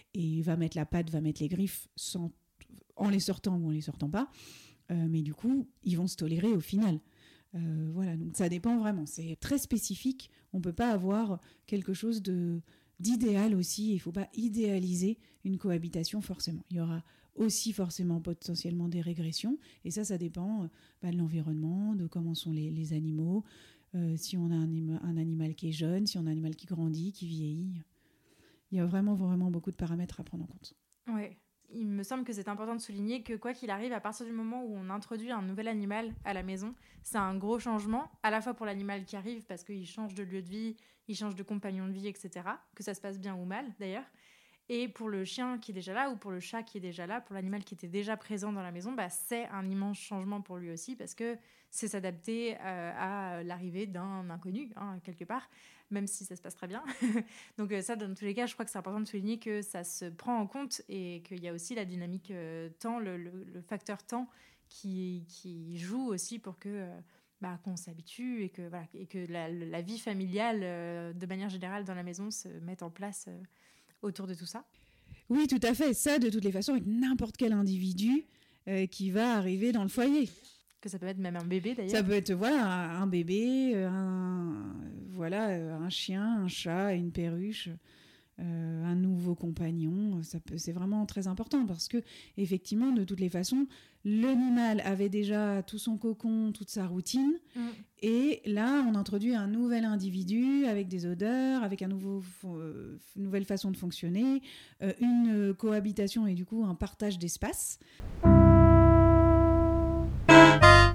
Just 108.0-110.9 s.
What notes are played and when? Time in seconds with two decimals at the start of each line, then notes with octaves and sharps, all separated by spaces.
108.24 C#2 G2 C3 E4
110.28 G#2 D3 G#3 E4 G6
110.61 G1 F4 D#5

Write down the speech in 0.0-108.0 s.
et va mettre la patte, va mettre les griffes sans en les sortant ou en les sortant pas. Euh, mais du coup, ils vont se tolérer au final. Euh, voilà, donc ça dépend vraiment. C'est très spécifique. On ne peut pas avoir quelque chose de d'idéal aussi. Il ne faut pas idéaliser une cohabitation forcément. Il y aura aussi forcément potentiellement des régressions. Et ça, ça dépend euh, bah, de l'environnement, de comment sont les, animaux, si on a un, un, animal qui est jeune, si on a un animal qui grandit, qui vieillit. Il y a vraiment, vraiment beaucoup de paramètres à prendre en compte. Ouais il me semble que c'est important de souligner que quoi qu'il arrive, à partir du moment où on introduit un nouvel animal à la maison, c'est un gros changement, à la fois pour l'animal qui arrive, parce qu'il change de lieu de vie, il change de compagnon de vie, etc. Que ça se passe bien ou mal, d'ailleurs. Et pour le chien qui est déjà là ou pour le chat qui est déjà là, pour l'animal qui était déjà présent dans la maison, bah, c'est un immense changement pour lui aussi parce que c'est s'adapter euh, à l'arrivée d'un inconnu, hein, quelque part, même si ça se passe très bien. Donc euh, ça, dans tous les cas, je crois que c'est important de souligner que ça se prend en compte et qu'il y a aussi la dynamique euh, temps, le, facteur temps qui, joue aussi pour que... Bah, qu'on s'habitue et que, voilà, et que la vie familiale, de manière générale, dans la maison, se mette en place autour de tout ça Oui, tout à fait. Ça, de toutes les façons, avec n'importe quel individu euh, qui va arriver dans le foyer. Que ça peut être même un bébé d'ailleurs. Ça peut être voilà un, bébé, euh, un voilà euh, un chien, un chat, une perruche. Euh, un nouveau compagnon, ça peut, c'est vraiment très important parce que effectivement, de toutes les façons, l'animal avait déjà tout son cocon, toute sa routine, mm. et là, on introduit un nouvel individu avec des odeurs, avec un nouveau, euh, nouvelle façon de fonctionner, euh, une cohabitation et du coup un partage d'espace.